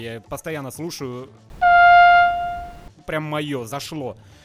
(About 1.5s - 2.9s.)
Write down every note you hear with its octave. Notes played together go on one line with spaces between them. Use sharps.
F5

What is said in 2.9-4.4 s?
Прям мое, зашло.